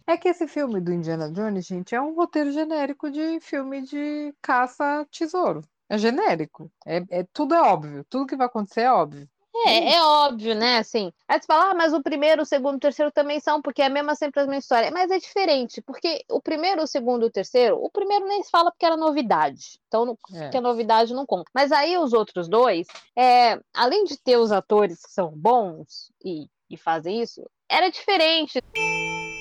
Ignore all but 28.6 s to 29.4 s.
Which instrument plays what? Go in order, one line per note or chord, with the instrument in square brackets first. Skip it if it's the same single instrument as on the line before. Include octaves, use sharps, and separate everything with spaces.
[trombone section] E3 A4 [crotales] D7 E7 G7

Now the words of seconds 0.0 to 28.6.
É que esse filme do Indiana Jones, gente, é um roteiro genérico de filme de caça-tesouro. É genérico. É, é- tudo é óbvio. Tudo que vai acontecer é óbvio. É, é óbvio, né? Assim, aí você fala, ah, mas o primeiro, o segundo, o terceiro também são, porque é a mesma sempre a mesma história. Mas é diferente, porque o primeiro, o segundo e o terceiro, o primeiro nem se fala porque era novidade. Então, não- É. porque a novidade não conta. Mas aí os outros dois, é, além de ter os atores que são bons e, e fazem isso, era diferente,